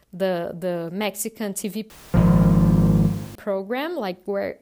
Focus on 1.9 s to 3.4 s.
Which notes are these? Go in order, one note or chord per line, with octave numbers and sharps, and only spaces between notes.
G#1 A#2 F3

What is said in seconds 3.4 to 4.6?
program, like where